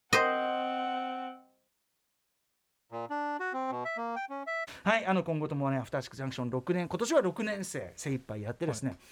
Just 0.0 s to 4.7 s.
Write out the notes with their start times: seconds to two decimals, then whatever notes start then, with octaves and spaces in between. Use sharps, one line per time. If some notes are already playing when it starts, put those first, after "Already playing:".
0.13 C4 C5 D#5 F#5
2.91 A#2
3.10 D4
3.40 F#4
3.53 C4
3.71 B2
3.85 E5
3.97 A#3
4.16 G5
4.30 C#4
4.47 E5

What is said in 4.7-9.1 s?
はい、あの今後ともね、アフターシックスジャンクション6年、今年は6年生、精一杯やってですね、